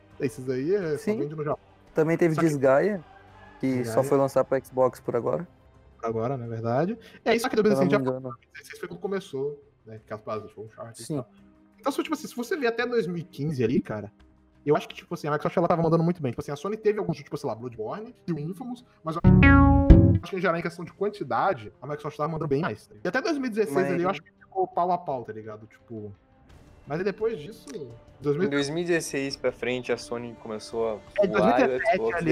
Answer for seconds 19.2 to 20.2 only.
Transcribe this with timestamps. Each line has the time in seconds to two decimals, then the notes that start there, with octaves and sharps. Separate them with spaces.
19.24 E1 A#2 D3 F#3
19.43 A#1 E2 C#4
19.90 F#2 A2 C3 F3 E4